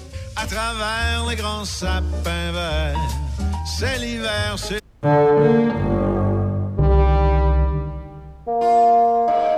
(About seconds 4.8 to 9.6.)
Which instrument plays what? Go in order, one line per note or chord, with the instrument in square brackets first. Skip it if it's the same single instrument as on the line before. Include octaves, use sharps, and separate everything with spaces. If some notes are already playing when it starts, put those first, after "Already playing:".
[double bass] D3
A#3
G1
[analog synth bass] C2 [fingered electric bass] D3 D#3 [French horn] G3
[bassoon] A#3
[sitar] F4
[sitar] G#2 [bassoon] D#4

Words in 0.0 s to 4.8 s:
À travers les grands sapins verts, c'est l'hiver, c'est